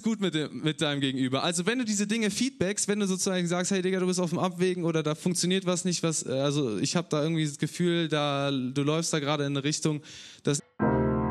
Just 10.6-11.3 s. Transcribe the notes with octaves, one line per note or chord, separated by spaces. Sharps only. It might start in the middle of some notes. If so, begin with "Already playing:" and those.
D2 C3 F3 A#3 D#4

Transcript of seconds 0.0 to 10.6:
gut mit, dem, mit deinem Gegenüber. Also wenn du diese Dinge feedbackst, wenn du sozusagen sagst, hey Digga, du bist auf dem Abwägen oder da funktioniert was nicht, was, äh, also ich habe da irgendwie das Gefühl, da du läufst da gerade in eine Richtung, das ist